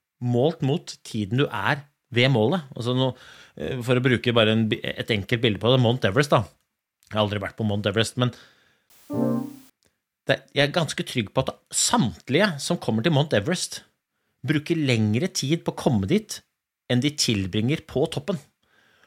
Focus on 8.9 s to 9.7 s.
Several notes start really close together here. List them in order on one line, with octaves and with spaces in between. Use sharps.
D4 C3 A#3 C4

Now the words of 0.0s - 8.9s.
målt mot tiden du er ved målet. Altså nå, eh, for å bruke bare en, et enkelt bilde på det, Mount Everest, da. Jeg har aldri vært på Mount Everest, men